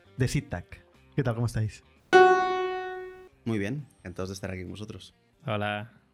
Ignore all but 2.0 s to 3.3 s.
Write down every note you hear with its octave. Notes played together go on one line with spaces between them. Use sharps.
F#4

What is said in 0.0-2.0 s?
de SITAC. ¿Qué tal, cómo estáis?